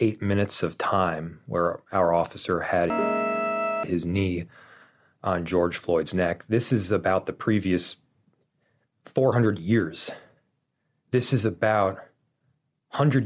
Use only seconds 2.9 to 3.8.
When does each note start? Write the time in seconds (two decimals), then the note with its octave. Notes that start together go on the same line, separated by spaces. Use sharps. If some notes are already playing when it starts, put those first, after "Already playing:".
Already playing: A#3 C#4 D#4 E5
2.98 G#3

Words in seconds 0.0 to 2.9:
eight minutes of time where our officer had